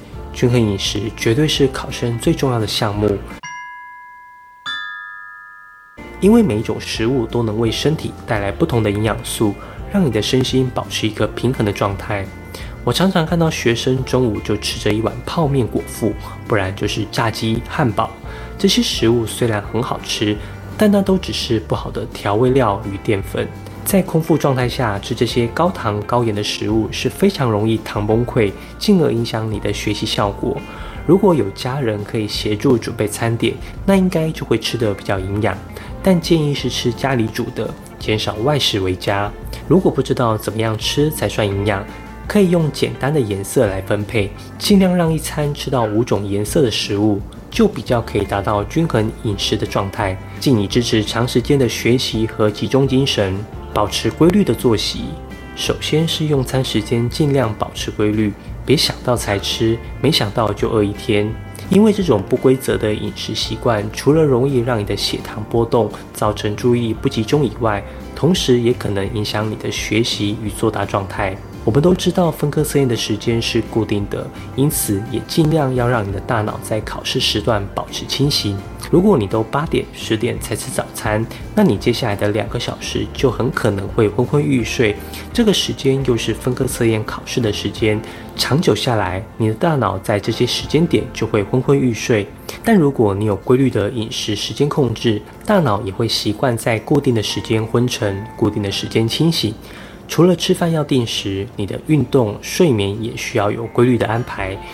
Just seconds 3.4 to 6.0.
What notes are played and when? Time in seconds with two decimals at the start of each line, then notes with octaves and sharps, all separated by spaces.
3.43 B5 G#6 C7
4.66 D#6 F6 G#6 A6